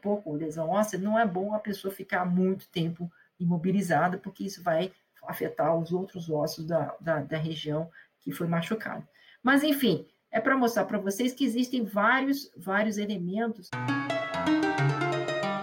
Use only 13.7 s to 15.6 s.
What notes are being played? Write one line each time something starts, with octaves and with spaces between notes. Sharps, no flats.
B2
C#4
E5
F2
D#4
G4
C#3
A4
F4
D#5
D#5
G3